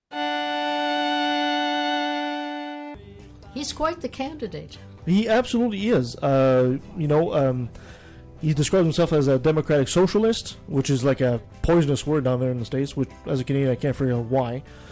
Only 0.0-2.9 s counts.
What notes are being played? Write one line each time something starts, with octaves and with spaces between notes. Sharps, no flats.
D4 F#5